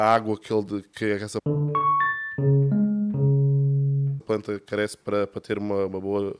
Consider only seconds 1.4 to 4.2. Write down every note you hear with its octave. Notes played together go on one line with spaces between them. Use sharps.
D3
C#6
A6
C#3
G#3
C#3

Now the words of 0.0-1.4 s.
a, água que, ele, que essa